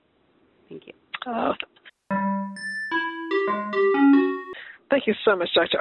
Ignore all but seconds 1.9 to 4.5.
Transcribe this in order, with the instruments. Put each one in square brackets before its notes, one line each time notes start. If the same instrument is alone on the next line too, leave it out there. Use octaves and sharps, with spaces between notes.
[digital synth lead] G3
A6
E4
G4
G#3
G4
C#4
F#4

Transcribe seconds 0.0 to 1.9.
Thank you. Uh,